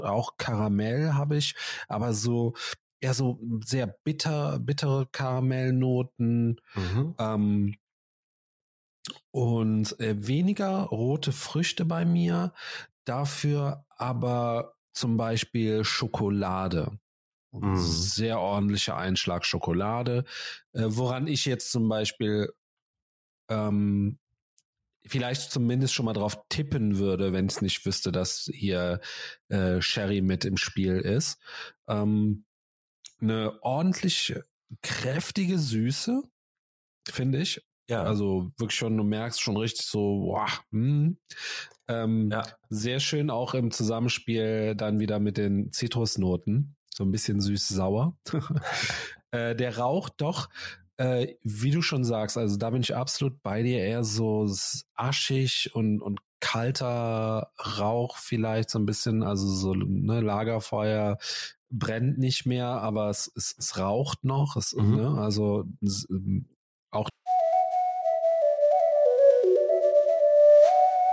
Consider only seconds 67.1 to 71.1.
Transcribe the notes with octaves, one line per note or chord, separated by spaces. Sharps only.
F#5
E5
F#5
F#5
E5
E5
D5
D5
F#5
E5
D5
B4
C#5
B4
F#4
D5
E5
D5
D5
E5
D5
F#5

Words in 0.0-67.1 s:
auch Karamell habe ich, aber so eher so sehr bitter, bittere Karamellnoten. Mhm. Ähm, und äh, weniger rote Früchte bei mir, dafür aber zum Beispiel Schokolade. Mm. Sehr ordentlicher Einschlag Schokolade, äh, woran ich jetzt zum Beispiel ähm, vielleicht zumindest schon mal drauf tippen würde, wenn es nicht wüsste, dass hier äh, Sherry mit im Spiel ist. Ähm, eine ordentlich kräftige Süße, finde ich. Ja. Also wirklich schon, du merkst schon richtig so, boah, hm. ähm, ja. sehr schön auch im Zusammenspiel dann wieder mit den Zitrusnoten. So ein bisschen süß-sauer. äh, der Rauch doch, äh, wie du schon sagst, also da bin ich absolut bei dir, eher so aschig und, und kalter Rauch vielleicht so ein bisschen, also so ne, Lagerfeuer brennt nicht mehr, aber es, es, es raucht noch, es, mhm. ne, also auch